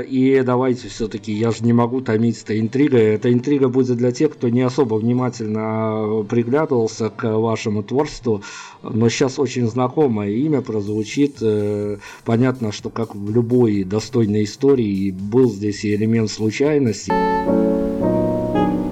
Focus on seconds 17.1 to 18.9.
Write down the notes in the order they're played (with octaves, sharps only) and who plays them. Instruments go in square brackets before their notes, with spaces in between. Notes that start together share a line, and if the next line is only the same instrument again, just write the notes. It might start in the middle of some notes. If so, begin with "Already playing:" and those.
Already playing: [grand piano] F#3 A3 C#4 [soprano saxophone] A4
[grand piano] F#3 A3 C#4 E4
A#2 F#3 B3 D#4
[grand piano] D#3 F#3 B3 D4 [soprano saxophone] G#4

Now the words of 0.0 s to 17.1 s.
И давайте все-таки, я же не могу томить этой интригой. Эта интрига будет для тех, кто не особо внимательно приглядывался к вашему творчеству. Но сейчас очень знакомое имя прозвучит. Э, понятно, что как в любой достойной истории был здесь и элемент случайности.